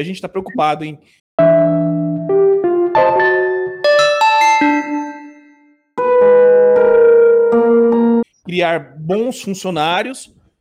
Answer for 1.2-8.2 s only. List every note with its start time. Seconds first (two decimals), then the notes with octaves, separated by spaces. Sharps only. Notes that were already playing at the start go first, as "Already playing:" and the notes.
1.39 E3 D4 E5
2.29 G4
2.64 F4
2.95 C5 D#5 A5
3.16 F#4 A6
3.84 D5
3.99 E6
4.21 A5
4.41 C7
4.61 D4
5.98 B4
6.21 G#3
6.76 A#4
7.52 A#3
7.92 A#5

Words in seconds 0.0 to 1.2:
A gente está preocupado em